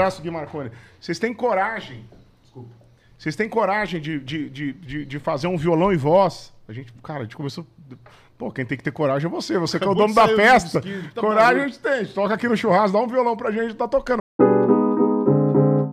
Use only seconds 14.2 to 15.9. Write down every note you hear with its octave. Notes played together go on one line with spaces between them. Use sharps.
B2 G3 D4 G#4 B4
G#3 B3 D#4
G#3 B3 D#4
D3 G#3 C4
D3 G#3 C4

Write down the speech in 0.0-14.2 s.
abraço Gui Marconi, vocês têm coragem Desculpa. Vocês têm coragem de, de, de, de, de fazer um violão e voz? A gente, cara, a gente começou. Pô, quem tem que ter coragem é você. Você que é o Acabou dono da festa. disquinho, tá coragem a gente tem. A gente toca aqui no churrasco, dá um violão pra gente, tá tocando.